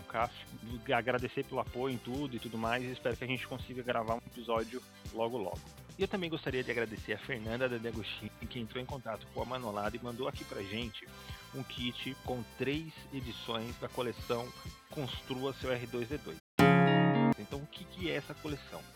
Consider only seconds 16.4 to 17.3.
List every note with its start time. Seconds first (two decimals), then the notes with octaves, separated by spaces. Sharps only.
16.59 C#3 F3
16.87 D#4
17.15 A#3